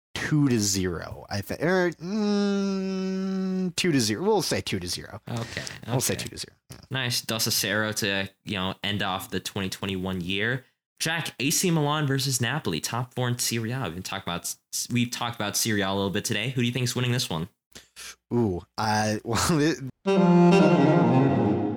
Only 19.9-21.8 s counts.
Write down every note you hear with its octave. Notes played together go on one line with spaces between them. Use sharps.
G3
F3
G3
D#3
F3
C#3
D#3
F3
A#2
C3
C#3
G2
A#2
G#2